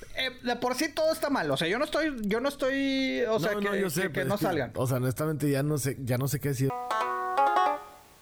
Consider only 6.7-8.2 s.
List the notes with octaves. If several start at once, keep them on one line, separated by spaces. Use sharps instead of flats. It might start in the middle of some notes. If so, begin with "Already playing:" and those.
Already playing: B3
A3
B3 F#4
C#4 G#4
F4
F#4
D4